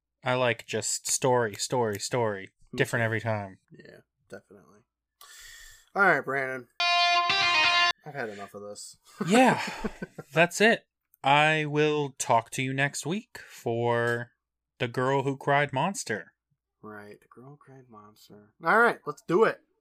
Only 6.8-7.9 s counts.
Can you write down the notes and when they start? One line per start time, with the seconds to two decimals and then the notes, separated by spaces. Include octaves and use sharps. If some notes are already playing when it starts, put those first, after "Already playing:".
Already playing: F4
7.31 G4
7.41 F4
7.55 D#4
7.64 F4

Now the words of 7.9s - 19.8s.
I've had enough of this. Yeah, that's it. I will talk to you next week for The Girl Who Cried Monster. Right, the girl cried monster. All right, let's do it.